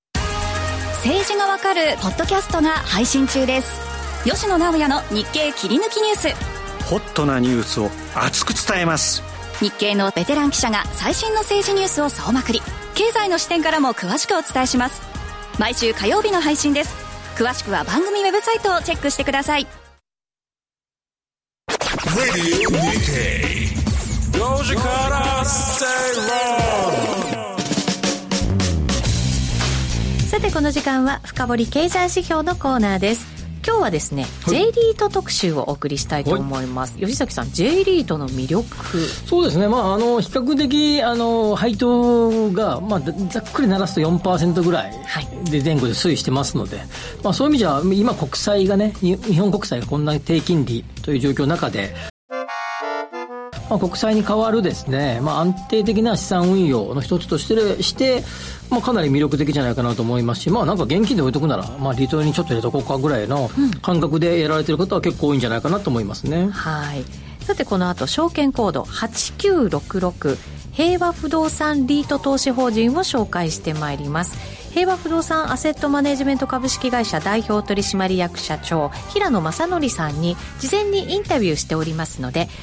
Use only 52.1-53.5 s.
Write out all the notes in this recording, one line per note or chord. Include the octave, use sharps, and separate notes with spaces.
C4 C5 D5 F5
F5 F#5 G#5 A#5 C#6 D6
D4 A4 A#4 E5 F5 B5
B3 F4 F5 A5
B3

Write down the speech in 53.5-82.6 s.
まあ、国債に代わるですね、まあ、安定的な資産運用の一つとしてしてまあ、かなり魅力的じゃないかなと思いますし、まあ、なんか現金で置いとくなら、まあ、リトルにちょっと入れとこうかぐらいの感覚でやられてる方は結構多いんじゃないかなと思いますね。はい。さてこの後証券コード8966 平和不動産リート投資法人を紹介してまいります。平和不動産アセットマネジメント株式会社代表取締役社長平野正則さんに事前にインタビューしておりますので